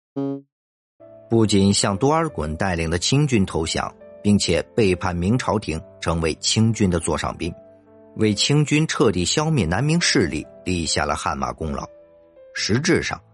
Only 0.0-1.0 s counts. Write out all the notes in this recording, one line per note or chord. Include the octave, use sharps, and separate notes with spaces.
C#3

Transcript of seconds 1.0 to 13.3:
不仅向多尔衮带领的清军投降，并且背叛明朝廷，成为清军的座上宾，为清军彻底消灭南明势力立下了汗马功劳。实质上，